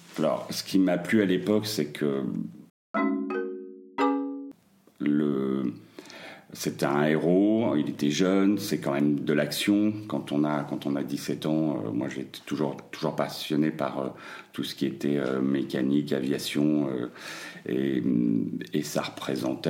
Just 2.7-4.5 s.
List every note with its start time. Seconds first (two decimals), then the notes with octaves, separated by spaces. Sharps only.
2.94 G#3 A3 C#4 D#4 F#4
3.30 F#4 A#4
3.98 C#4 G4 G#4 B4 G#5 D6